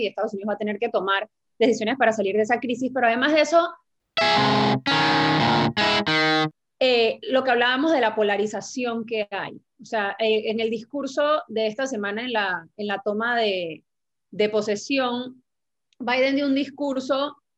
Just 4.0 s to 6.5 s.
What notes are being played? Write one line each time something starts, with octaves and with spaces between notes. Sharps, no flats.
G#4 E5
C3 G#3
D#3 C#4
D2 A#2
G#3 E4
D#3